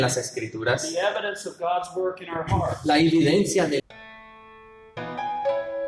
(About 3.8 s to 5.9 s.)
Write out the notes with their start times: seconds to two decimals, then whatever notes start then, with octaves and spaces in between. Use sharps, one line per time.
3.90 A3
4.97 E3 B3 D#4 F4
5.17 G5 G#5
5.45 E4 C#5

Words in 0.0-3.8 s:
las Escrituras the evidence of God's work in our hearts. la evidencia de